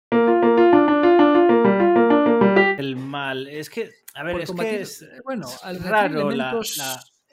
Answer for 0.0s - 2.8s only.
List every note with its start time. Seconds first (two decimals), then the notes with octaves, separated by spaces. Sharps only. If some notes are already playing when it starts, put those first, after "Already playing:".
0.12 A#3
0.27 F4
0.43 A#3
0.57 F4
0.73 D4
0.88 D4
1.03 F4
1.19 D4
1.35 F4
1.49 A#3
1.64 G3
1.80 F4
1.96 A#3
2.10 D4
2.26 A#3
2.41 G3
2.56 G4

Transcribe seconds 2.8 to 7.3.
el mal, es que, a ver, por es combatir, que es, bueno, es raro la, la,